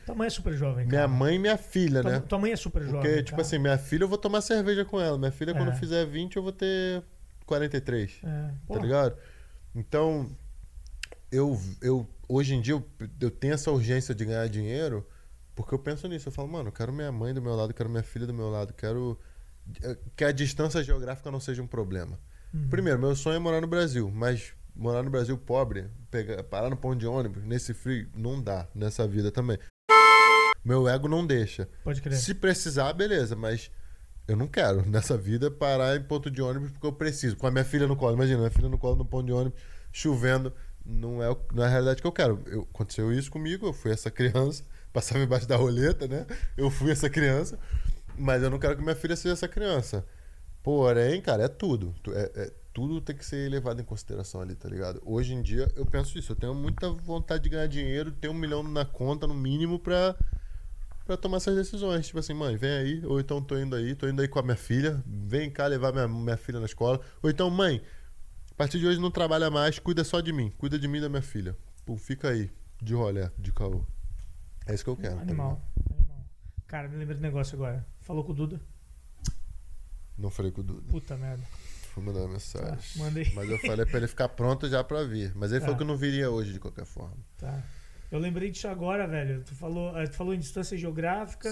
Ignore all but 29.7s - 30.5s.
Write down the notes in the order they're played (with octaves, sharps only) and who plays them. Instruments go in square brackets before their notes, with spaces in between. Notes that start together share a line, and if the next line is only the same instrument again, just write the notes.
[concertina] A4 [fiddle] C6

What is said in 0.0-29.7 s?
Tua mãe é super jovem, Minha cara. mãe e minha filha, tua, né? tua mãe é super jovem. Porque, tipo cara. assim, minha filha eu vou tomar cerveja com ela. Minha filha, quando É. fizer 20, eu vou ter 43. É, Tá ligado? Então, eu, eu hoje em dia eu, eu tenho essa urgência de ganhar dinheiro porque eu penso nisso. Eu falo, mano, eu quero minha mãe do meu lado, quero minha filha do meu lado, quero eh, que a distância geográfica não seja um problema. Uhum. Primeiro, meu sonho é morar no Brasil, mas morar no Brasil pobre, pegar, parar no ponto de ônibus, nesse frio, não dá nessa vida também.